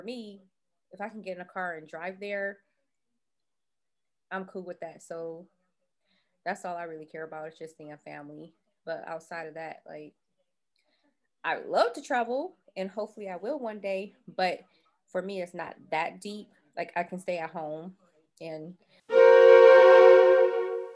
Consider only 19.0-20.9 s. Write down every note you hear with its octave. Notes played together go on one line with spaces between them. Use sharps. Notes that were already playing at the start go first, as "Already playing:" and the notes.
F#4 A#4 C5